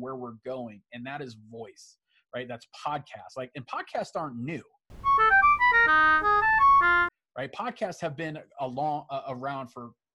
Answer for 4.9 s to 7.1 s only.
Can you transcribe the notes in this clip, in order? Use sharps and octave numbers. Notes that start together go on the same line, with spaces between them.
C#6
A4
G5
D6
B5
A#4
D#4
G#4
A5
C#6
F4